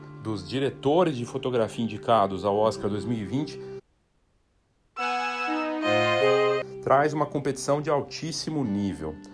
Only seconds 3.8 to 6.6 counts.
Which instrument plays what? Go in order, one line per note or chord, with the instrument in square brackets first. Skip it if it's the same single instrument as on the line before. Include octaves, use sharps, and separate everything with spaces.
[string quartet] B3 [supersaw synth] F#5 G#5 [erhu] E6
[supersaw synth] D#4
[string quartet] A2 F4 F#5 [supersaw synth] C5 [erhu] D#5
[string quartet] C3 C4 [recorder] G#4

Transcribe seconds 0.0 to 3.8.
dos diretores de fotografia indicados ao Oscar 2020